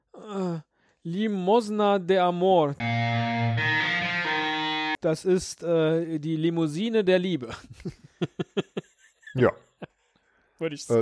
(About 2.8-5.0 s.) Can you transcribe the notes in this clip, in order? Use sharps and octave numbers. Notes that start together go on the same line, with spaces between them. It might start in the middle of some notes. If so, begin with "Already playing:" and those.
Already playing: A#2
D#3
F3
F3
D#3